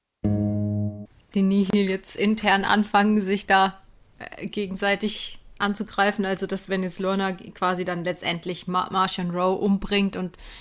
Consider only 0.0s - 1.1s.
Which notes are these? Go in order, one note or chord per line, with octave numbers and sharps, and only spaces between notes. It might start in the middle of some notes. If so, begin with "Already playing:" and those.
G#2